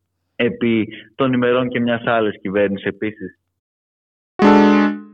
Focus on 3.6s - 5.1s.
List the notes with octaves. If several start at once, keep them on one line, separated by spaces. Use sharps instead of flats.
G#3 D4 F#4 A4